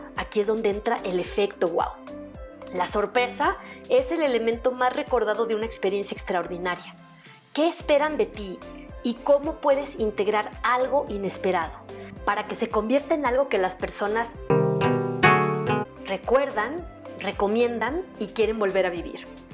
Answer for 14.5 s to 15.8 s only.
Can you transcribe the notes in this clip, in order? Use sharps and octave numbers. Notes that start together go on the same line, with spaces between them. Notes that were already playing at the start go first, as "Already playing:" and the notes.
Already playing: C3 D#3 G3
B2 G3
D3 F#3 A3 F#4 G#4
B2 G#3